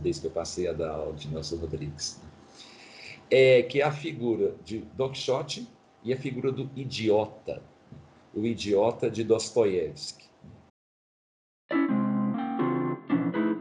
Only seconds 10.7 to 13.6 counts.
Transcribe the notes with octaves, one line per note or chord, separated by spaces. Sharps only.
C#4 D4 E4 D5
C3 G#3 C4
A#3 C#4 G5
C#3 E3 C4 D4 F4 F#4
B2 E3 F3 C#4 D4
A3 D#4 E4 G#4 B4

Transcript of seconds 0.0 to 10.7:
desde que eu passei a da aula de Nelson Rodrigues. Né? É, que é a figura de Don Quixote e a figura do idiota, o idiota de Dostoiévski.